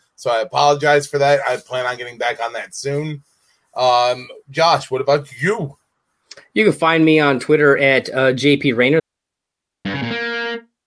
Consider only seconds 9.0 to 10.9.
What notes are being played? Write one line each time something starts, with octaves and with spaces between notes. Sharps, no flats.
G2
C#3
A#2
A#3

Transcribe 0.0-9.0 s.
So I apologize for that. I plan on getting back on that soon. Um, Josh, what about you? You can find me on Twitter at uh, JP Raynor.